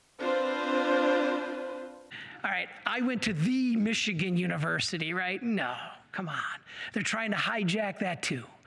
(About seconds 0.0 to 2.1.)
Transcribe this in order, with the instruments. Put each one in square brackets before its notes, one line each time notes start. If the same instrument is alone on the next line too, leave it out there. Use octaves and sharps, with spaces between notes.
[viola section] C4 D4 F4 B4 C5